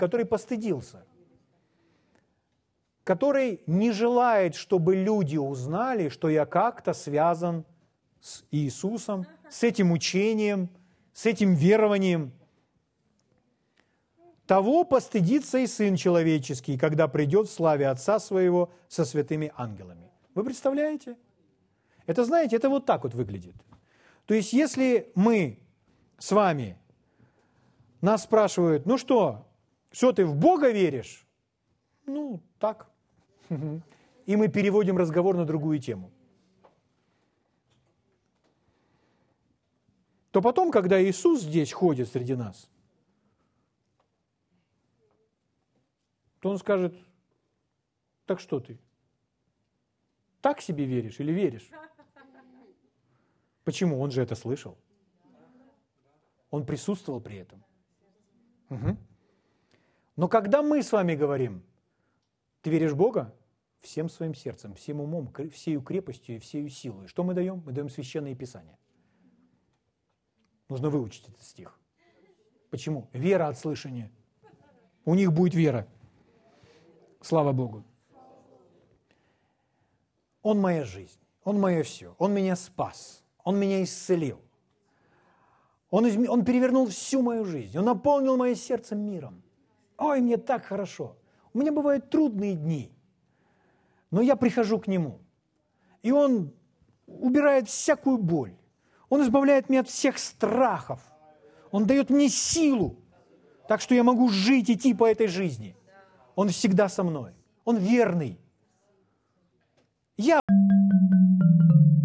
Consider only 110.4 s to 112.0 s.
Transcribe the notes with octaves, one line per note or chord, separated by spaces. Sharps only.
G3
G3
F#3
F#3
E3
E3
D3